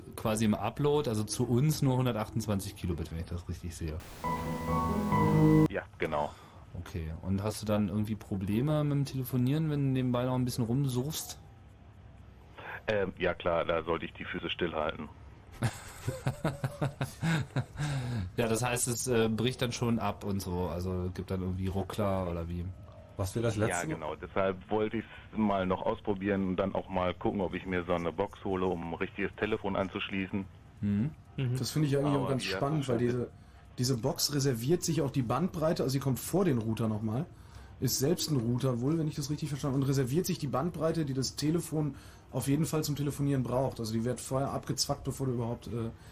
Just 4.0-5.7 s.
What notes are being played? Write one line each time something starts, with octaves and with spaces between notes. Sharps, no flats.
E2 B5
E2
E2 C#6
G#3
G#1 B5
D#3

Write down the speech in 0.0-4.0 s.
quasi im Upload, also zu uns nur 128 Kilobit, wenn ich das richtig sehe.